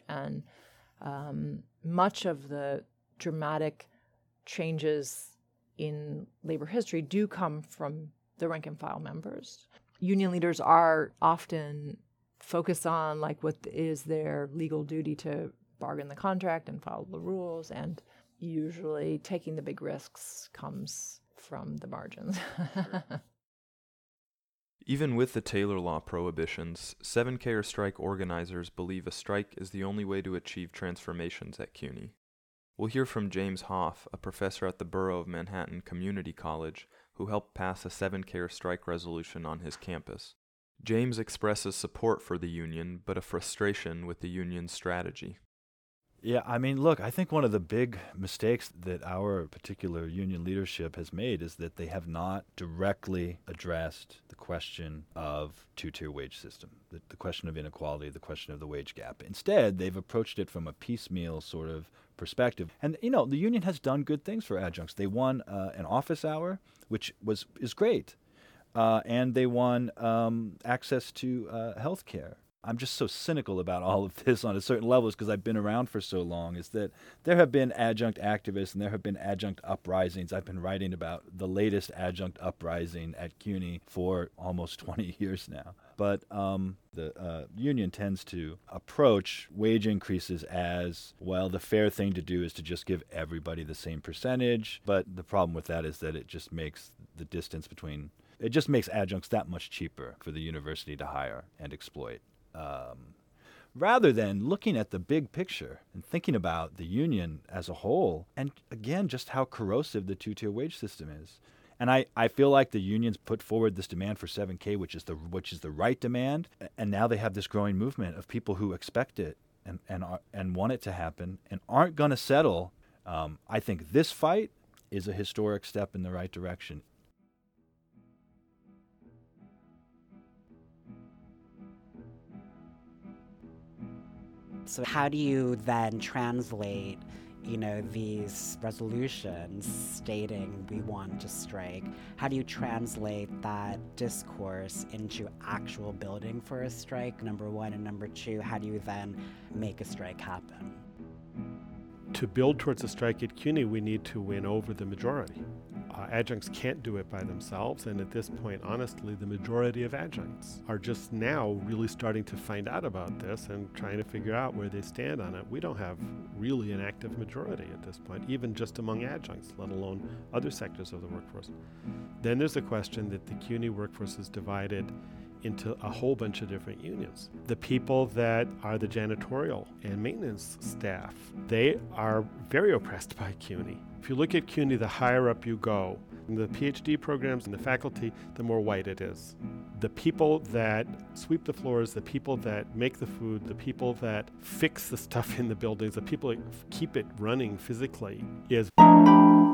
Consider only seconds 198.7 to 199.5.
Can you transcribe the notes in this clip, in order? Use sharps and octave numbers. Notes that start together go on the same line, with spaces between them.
F3 A3 D4 E4 D#5 A#5
G4 B5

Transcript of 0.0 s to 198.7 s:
and um, much of the dramatic changes in labor history do come from the rank and file members. Union leaders are often focused on like what is their legal duty to bargain the contract and follow the rules and usually taking the big risks comes from the margins. Even with the Taylor Law prohibitions, 7K or strike organizers believe a strike is the only way to achieve transformations at CUNY. We'll hear from James Hoff, a professor at the Borough of Manhattan Community College, who helped pass a 7K or strike resolution on his campus. James expresses support for the union, but a frustration with the union's strategy. Yeah, I mean, look, I think one of the big mistakes that our particular union leadership has made is that they have not directly addressed the question of two-tier wage system, the, the question of inequality, the question of the wage gap. Instead, they've approached it from a piecemeal sort of perspective. And you know, the union has done good things for adjuncts. They won uh, an office hour, which was is great, uh, and they won um, access to uh, health care. I'm just so cynical about all of this on a certain level is because I've been around for so long is that there have been adjunct activists and there have been adjunct uprisings. I've been writing about the latest adjunct uprising at CUNY for almost 20 years now. But um, the uh, union tends to approach wage increases as well, the fair thing to do is to just give everybody the same percentage. But the problem with that is that it just makes the distance between it just makes adjuncts that much cheaper for the university to hire and exploit um, rather than looking at the big picture and thinking about the union as a whole, and again, just how corrosive the two tier wage system is. And I, I feel like the unions put forward this demand for 7K, which is the which is the right demand, and now they have this growing movement of people who expect it and and are, and want it to happen and aren't going to settle. Um, I think this fight is a historic step in the right direction. So, how do you then translate, you know, these resolutions stating we want to strike? How do you translate that discourse into actual building for a strike? Number one. And number two, how do you then make a strike happen? To build towards a strike at CUNY, we need to win over the majority. Uh, adjuncts can't do it by themselves, and at this point, honestly, the majority of adjuncts are just now really starting to find out about this and trying to figure out where they stand on it. We don't have really an active majority at this point, even just among adjuncts, let alone other sectors of the workforce. Then there's the question that the CUNY workforce is divided into a whole bunch of different unions. The people that are the janitorial and maintenance staff, they are very oppressed by CUNY. If you look at CUNY, the higher up you go, in the PhD programs and the faculty, the more white it is. The people that sweep the floors, the people that make the food, the people that fix the stuff in the buildings, the people that keep it running physically is